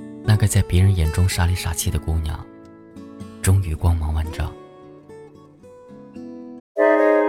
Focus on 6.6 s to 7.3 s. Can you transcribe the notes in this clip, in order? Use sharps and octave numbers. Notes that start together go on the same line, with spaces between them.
D#4 G#4 C5 D5 E5
C#5 D#5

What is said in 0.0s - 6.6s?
那个在别人眼中傻里傻气的姑娘，终于光芒万丈。